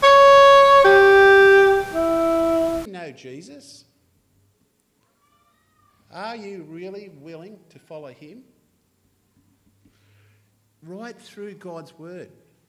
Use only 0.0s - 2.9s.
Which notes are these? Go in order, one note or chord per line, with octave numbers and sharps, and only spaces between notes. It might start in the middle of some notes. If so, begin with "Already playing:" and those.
C#5
G4
E4